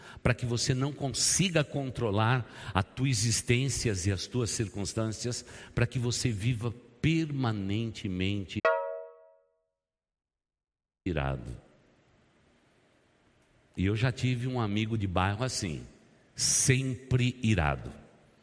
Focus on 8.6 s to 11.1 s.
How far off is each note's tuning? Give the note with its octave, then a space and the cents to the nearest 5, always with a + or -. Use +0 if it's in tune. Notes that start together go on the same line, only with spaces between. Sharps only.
A#4 +30 C#5 +0 E5 -35